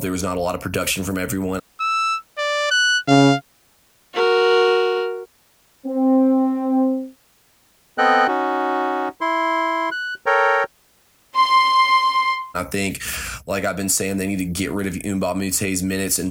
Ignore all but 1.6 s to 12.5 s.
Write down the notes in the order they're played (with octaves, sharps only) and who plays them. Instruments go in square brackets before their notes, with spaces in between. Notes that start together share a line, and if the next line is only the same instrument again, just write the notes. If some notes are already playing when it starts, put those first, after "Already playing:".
[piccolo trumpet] E6
D5
F#6
[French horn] C#3 [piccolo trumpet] F5
[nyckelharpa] F#4 A#4
[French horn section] C4
[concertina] B3 C4 A4 D#5 G5 F#6
C#4 D#4 F#4
E4 C6
F#6
A4 A#4 C#5 G5 A#5
[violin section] C6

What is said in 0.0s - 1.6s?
There was not a lot of production from everyone.